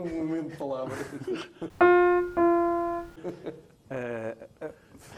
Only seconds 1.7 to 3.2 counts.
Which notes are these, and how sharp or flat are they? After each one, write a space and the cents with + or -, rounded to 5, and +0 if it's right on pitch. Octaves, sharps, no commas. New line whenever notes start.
F4 +25
F4 -35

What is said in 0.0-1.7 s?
Um momento de palavra.